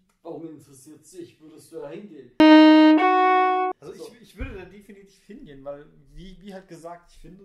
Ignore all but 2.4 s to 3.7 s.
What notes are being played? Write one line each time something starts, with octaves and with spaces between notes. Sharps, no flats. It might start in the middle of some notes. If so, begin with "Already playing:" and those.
Already playing: D#4
F#4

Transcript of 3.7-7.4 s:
Also, also ich, ich würde da definitiv hingehen, weil, wie, wie halt gesagt, ich finde